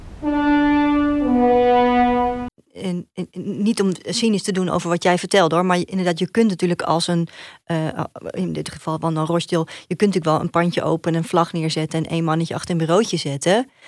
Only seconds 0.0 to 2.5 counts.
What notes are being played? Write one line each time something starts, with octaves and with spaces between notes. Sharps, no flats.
D4
B3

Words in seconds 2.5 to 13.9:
in, in, niet om cynisch te doen over wat jij vertelt hoor, maar inderdaad, je kunt natuurlijk als een, uh, in dit geval van een Rochdale, je kunt natuurlijk wel een pandje openen, een vlag neerzetten en één mannetje achter een bureautje zetten,